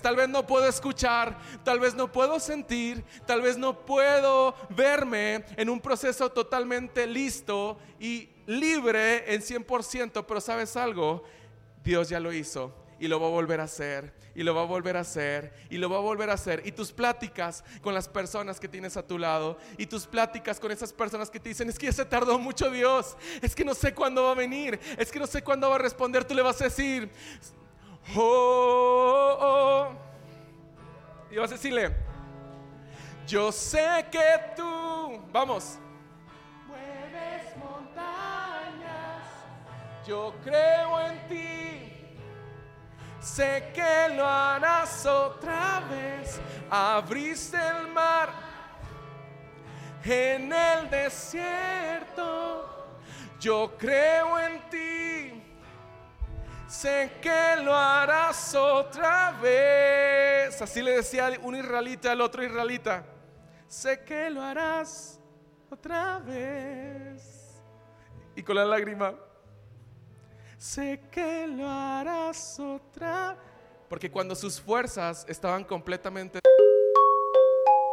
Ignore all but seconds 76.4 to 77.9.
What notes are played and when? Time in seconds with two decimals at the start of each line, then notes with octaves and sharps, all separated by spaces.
76.45 C5
76.59 G#4
76.96 C#6
77.34 C5
77.67 G#5